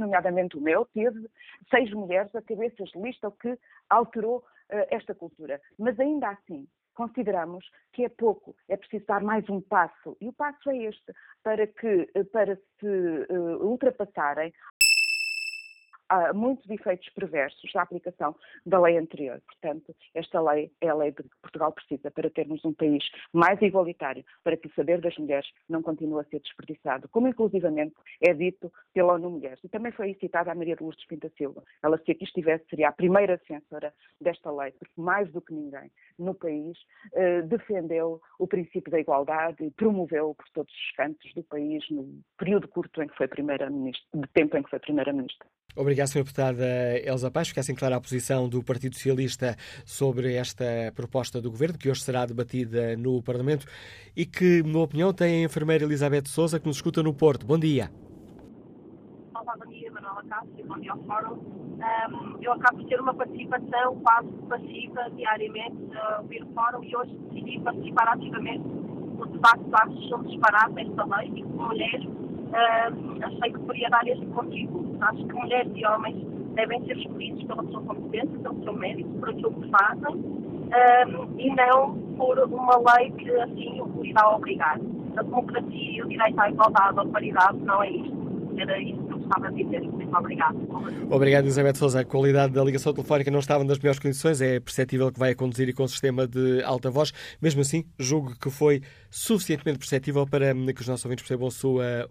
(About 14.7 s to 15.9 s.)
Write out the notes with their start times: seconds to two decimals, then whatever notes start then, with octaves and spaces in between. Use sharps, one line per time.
14.81 E7